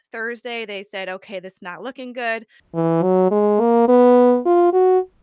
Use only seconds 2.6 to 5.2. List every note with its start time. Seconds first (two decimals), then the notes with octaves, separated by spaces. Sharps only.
2.75 E3
3.03 F#3
3.32 G#3
3.60 A#3
3.88 B3
4.46 F4
4.73 F#4